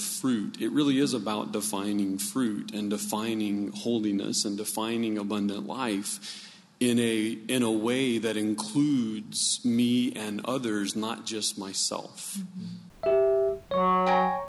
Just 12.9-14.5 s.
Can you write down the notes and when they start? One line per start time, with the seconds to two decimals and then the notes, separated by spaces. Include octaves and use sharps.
13.03 G4 E5
13.71 F#3 C#5 C#6
14.06 G5 G#5 A#5